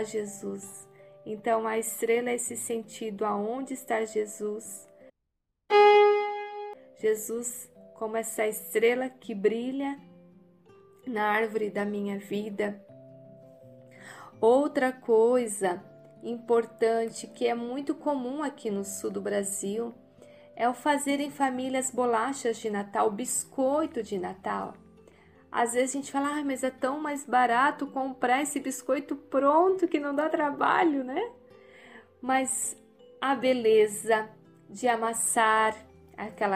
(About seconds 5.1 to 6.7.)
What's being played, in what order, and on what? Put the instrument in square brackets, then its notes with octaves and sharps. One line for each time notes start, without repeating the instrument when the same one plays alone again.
[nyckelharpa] G#4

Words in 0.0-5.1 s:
Jesus. Então a estrela é esse sentido aonde está Jesus.